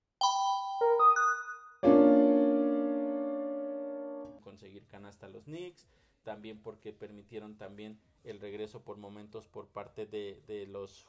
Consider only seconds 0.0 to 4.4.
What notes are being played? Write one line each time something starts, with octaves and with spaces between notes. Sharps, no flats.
G5 B5
A#4
D#6
F#6
A#3 C#4 D4 F4 C#5 D5